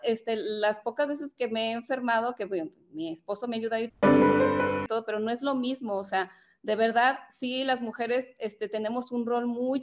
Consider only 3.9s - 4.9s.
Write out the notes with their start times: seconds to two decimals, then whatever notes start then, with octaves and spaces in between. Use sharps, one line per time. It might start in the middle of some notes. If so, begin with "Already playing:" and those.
4.03 G2 D3 G3 C4 B4 D5
4.22 B4
4.40 C5
4.60 B4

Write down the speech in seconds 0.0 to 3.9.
este, las pocas veces que me he enfermado, que mi esposo me ayuda y